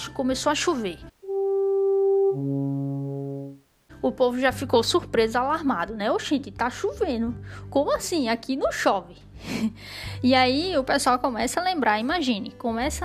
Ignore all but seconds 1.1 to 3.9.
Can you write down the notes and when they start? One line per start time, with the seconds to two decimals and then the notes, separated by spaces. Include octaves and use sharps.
1.25 G4
2.33 C#3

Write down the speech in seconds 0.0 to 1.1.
começou a chover.